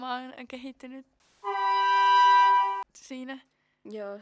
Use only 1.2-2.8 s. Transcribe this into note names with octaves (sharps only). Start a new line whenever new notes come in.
G4 B5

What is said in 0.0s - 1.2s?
mä oon kehittynyt